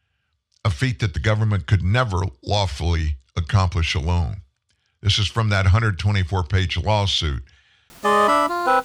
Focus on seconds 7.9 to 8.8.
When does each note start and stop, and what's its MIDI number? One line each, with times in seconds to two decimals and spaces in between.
8.04 8.27 56
8.04 8.27 68
8.04 8.27 74
8.04 8.27 75
8.28 8.46 62
8.28 8.46 76
8.28 8.46 83
8.49 8.66 65
8.66 8.79 60
8.66 8.79 71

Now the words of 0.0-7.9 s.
a feat that the government could never lawfully accomplish alone. This is from that 124 page lawsuit